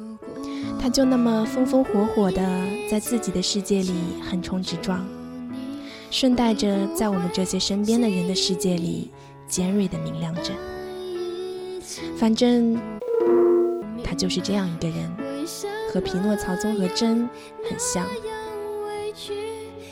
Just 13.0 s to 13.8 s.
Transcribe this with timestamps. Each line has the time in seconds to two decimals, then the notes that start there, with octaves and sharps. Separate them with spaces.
13.02 B4
13.08 A#4
13.14 A4
13.20 F4
13.27 B3